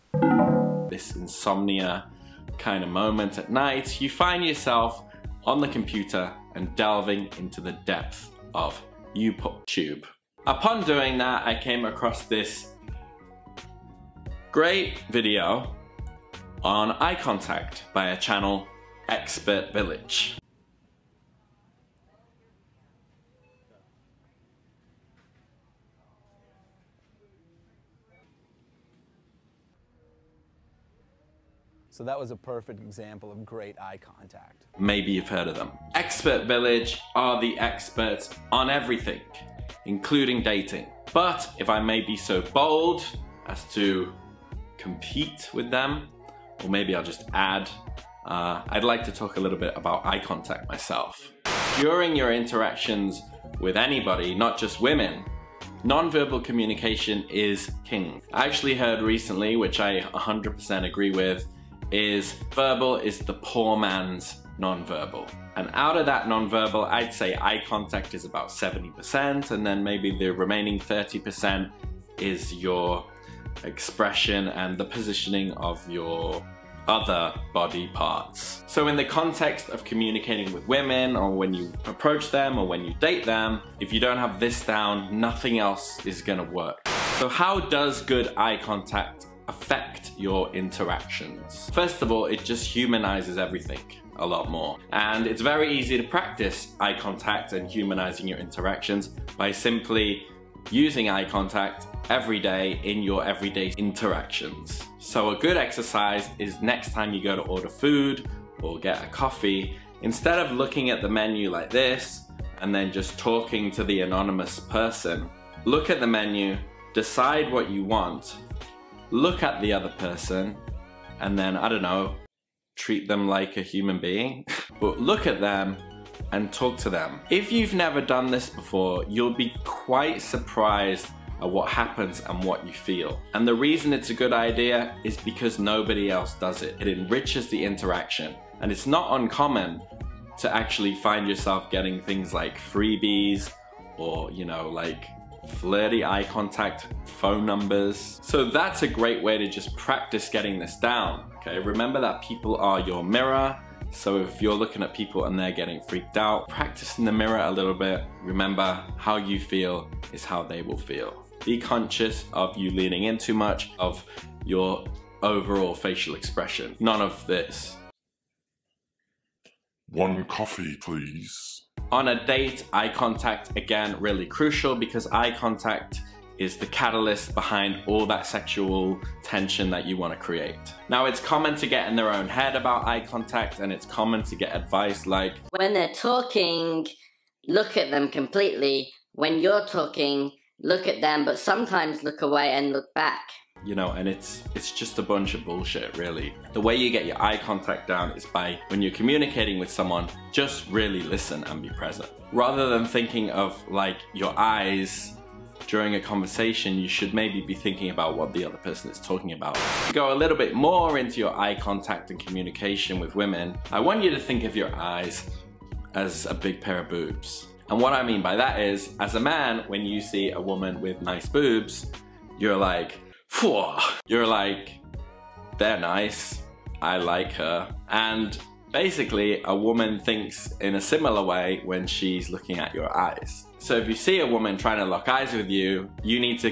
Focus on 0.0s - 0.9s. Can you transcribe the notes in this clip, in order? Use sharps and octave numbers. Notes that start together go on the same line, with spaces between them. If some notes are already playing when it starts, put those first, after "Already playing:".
D#3
C4
A#3
F#3
D#3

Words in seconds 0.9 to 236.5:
this insomnia kind of moment at night. You find yourself on the computer and delving into the depth of YouTube. Upon doing that, I came across this great video on eye contact by a channel, Expert Village. So that was a perfect example of great eye contact. Maybe you've heard of them. Expert Village are the experts on everything, including dating. But if I may be so bold as to compete with them, or maybe I'll just add, uh, I'd like to talk a little bit about eye contact myself. During your interactions with anybody, not just women, nonverbal communication is king. I actually heard recently, which I 100% agree with, is verbal is the poor man's nonverbal. And out of that nonverbal, I'd say eye contact is about 70%, and then maybe the remaining 30% is your expression and the positioning of your other body parts. So in the context of communicating with women or when you approach them or when you date them, if you don't have this down, nothing else is gonna work. So how does good eye contact affect your interactions? First of all, it just humanizes everything a lot more. And it's very easy to practice eye contact and humanizing your interactions by simply using eye contact every day in your everyday interactions. So a good exercise is next time you go to order food or get a coffee, instead of looking at the menu like this and then just talking to the anonymous person, look at the menu, decide what you want, look at the other person, and then, I don't know, treat them like a human being, but look at them and talk to them. If you've never done this before, you'll be quite surprised at what happens and what you feel. And the reason it's a good idea is because nobody else does it. It enriches the interaction. And it's not uncommon to actually find yourself getting things like freebies or, you know, like flirty eye contact phone numbers. So that's a great way to just practice getting this down. Okay, remember that people are your mirror. So if you're looking at people and they're getting freaked out, practice in the mirror a little bit. Remember how you feel is how they will feel. Be conscious of you leaning in too much, of your overall facial expression. None of this. One coffee, please. On a date, eye contact, again, really crucial because eye contact is the catalyst behind all that sexual tension that you want to create. Now, it's common to get in their own head about eye contact and it's common to get advice like, When they're talking, look at them completely. When you're talking, look at them, but sometimes look away and look back. You know, and it's it's just a bunch of bullshit, really. The way you get your eye contact down is by when you're communicating with someone, just really listen and be present. Rather than thinking of like your eyes during a conversation, you should maybe be thinking about what the other person is talking about. Go a little bit more into your eye contact and communication with women, I want you to think of your eyes as a big pair of boobs. And what I mean by that is, as a man, when you see a woman with nice boobs, you're like, You're like, they're nice, I like her. And basically, a woman thinks in a similar way when she's looking at your eyes. So if you see a woman trying to lock eyes with you, you need to